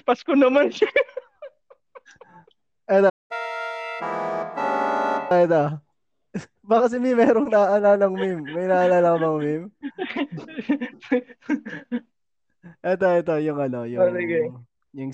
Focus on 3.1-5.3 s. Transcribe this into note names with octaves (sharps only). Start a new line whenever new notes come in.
A#4 E5 F5
E3 F3 G#3 A#3 B3 E4
D#2 G#3 B3 C#4 D4 E5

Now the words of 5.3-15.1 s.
eto. Baka si Mim merong naalalang meme. May naalala bang meme? Eto, eto, yung ano, yung, Oh, sige. yung